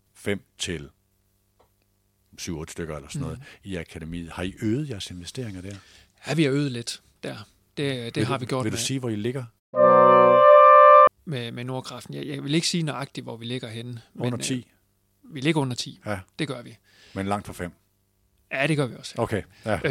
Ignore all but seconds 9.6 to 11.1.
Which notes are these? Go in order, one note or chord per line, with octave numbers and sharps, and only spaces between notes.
B2 F#3 C5 D5